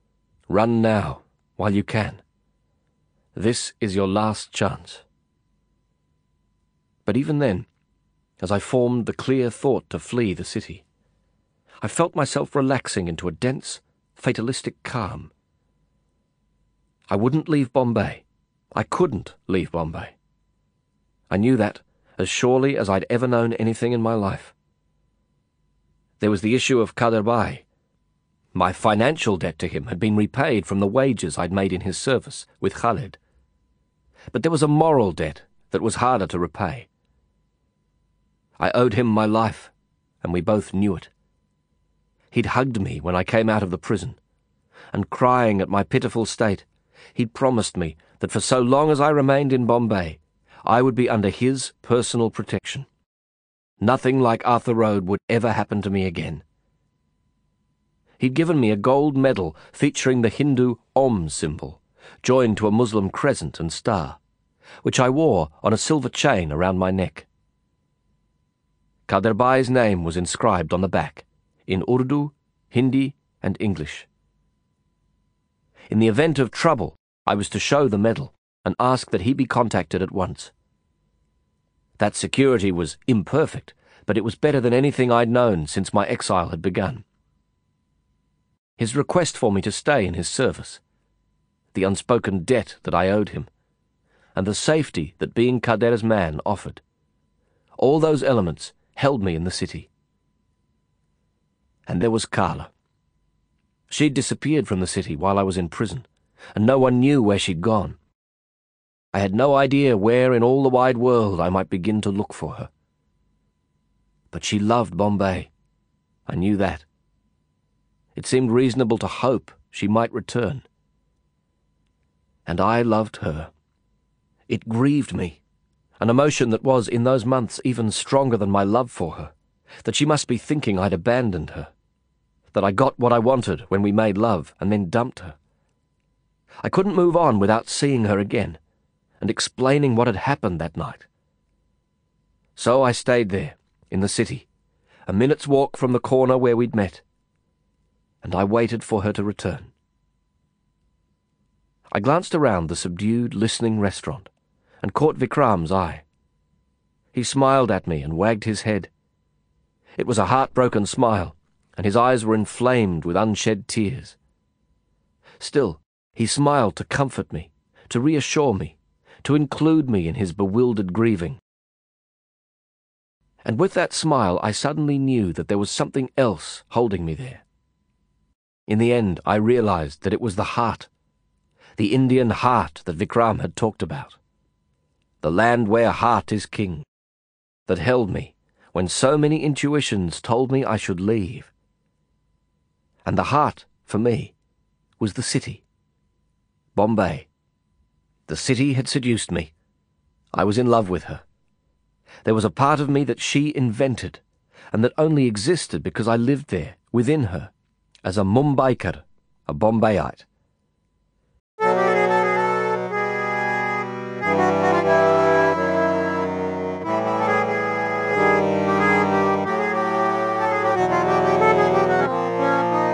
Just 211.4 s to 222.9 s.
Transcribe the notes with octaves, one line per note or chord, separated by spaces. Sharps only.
B2 F#3 A4
G4
A4
G#4
A4
G#4
A4
B2 G3 G#4
G2 E3 G3 G#4
F#4
F#4
F4
E4
F#2 D#3 F#3
A2 E3 G3 E4
E4
A4
G#4
G#4
G2 D#3 G3
G4
G#4
G4
A2 F#3 G4
G#4
G4
A4
G#4
G4
E2 B2 F#3 F#4
F4
G4
G4
A4
G#4
G4
F#4
C#4
A#2 F3 C4
C#4
D#4